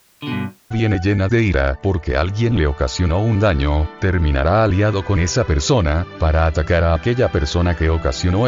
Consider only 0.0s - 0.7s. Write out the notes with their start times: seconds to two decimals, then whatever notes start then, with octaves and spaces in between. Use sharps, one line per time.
0.22 D3
0.27 B2
0.32 G2